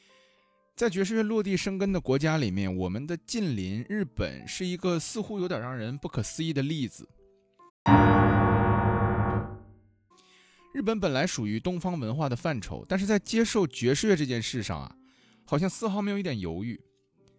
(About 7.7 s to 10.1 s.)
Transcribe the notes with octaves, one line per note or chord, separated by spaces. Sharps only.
D1 G#1 G2 A#3 D4 A#5